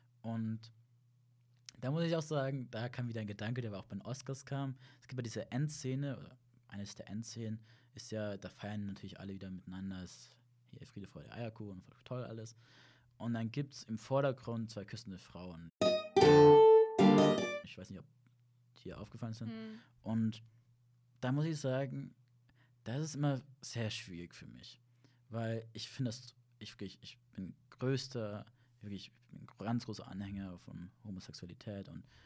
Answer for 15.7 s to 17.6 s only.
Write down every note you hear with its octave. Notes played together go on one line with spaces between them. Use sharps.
D#5
G4
F2 D3 F3 A4
D#2 D3 G3 A#3 F5
D#5
D5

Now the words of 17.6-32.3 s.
Ich weiß nicht, ob die aufgefallen sind. Mhm. Und da muss ich sagen, das ist immer sehr schwierig für mich. Weil ich finde das, ich, ich bin größter wirklich ich bin ein ganz großer Anhänger von Homosexualität und